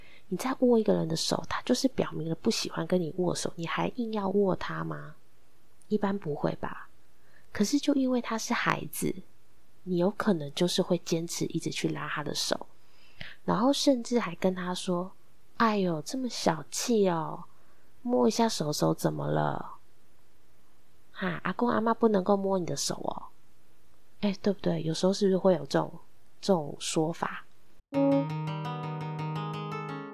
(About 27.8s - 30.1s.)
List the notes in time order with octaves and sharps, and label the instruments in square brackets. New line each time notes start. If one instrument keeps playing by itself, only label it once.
[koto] D#3 [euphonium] C#4
[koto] D#3
D#3
G3
B3
D#3
D#3
D#3
G#3
G#3
A4
C#4